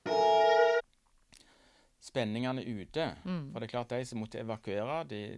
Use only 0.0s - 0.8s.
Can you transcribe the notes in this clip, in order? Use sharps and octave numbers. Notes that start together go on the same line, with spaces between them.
A4 A#4 E5 G#5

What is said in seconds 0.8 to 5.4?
spenningene ute. Mm. For det er klart, de som måtte evakuere, det,